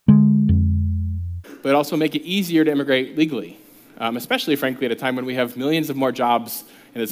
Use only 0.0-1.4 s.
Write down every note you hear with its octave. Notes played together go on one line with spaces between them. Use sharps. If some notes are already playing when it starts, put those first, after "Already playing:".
D3 G#3
F2